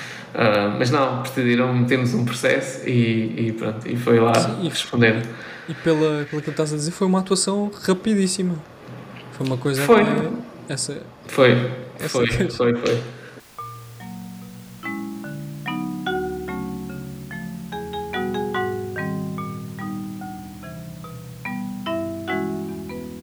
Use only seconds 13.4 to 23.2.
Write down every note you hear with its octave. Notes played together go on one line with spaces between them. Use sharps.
A#2
F#3 A#3
B2
G#3 C#4 E4
D3
F#3 B3 D#4
D2 F#4 F#5
C#3 F#3 A3 C#4
C#3
F3 A3
E2 G#4 G#5
G#4 G#5
B2 G3 B3 F#4 F#5
G#4 G#5
G#2 F#4 F#5
D#3 G3 C4
A#2
G3 B3 D#4
D2
C3 E3
B2
G3 B3
G2 E4 E5
E3 G#3 C#4 E4 F#4 F#5
E2
B3 B4